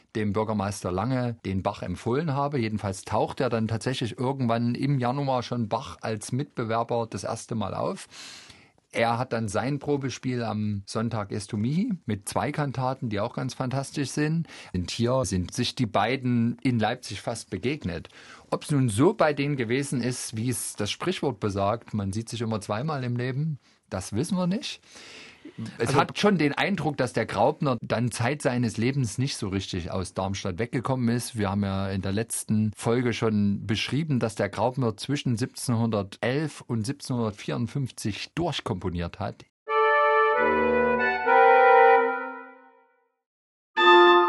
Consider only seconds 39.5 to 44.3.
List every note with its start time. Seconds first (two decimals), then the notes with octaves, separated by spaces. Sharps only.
39.69 A4 D5
40.35 D#2 B4
40.99 F#5 A5
41.26 C4 A#4 B4
43.77 F4 A5 D#6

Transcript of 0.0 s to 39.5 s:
dem Bürgermeister Lange den Bach empfohlen habe. Jedenfalls taucht er dann tatsächlich irgendwann im Januar schon Bach als Mitbewerber das erste Mal auf. Er hat dann sein Probespiel am Sonntag Estumihi mit zwei Kantaten, die auch ganz fantastisch sind. Und hier sind sich die beiden in Leipzig fast begegnet. Ob es nun so bei denen gewesen ist, wie es das Sprichwort besagt, man sieht sich immer zweimal im Leben, das wissen wir nicht. Es also, hat schon den Eindruck, dass der Graupner dann Zeit seines Lebens nicht so richtig aus Darmstadt weggekommen ist. Wir haben ja in der letzten Folge schon beschrieben, dass der Graupner zwischen 1711 und 1754 durchkomponiert hat.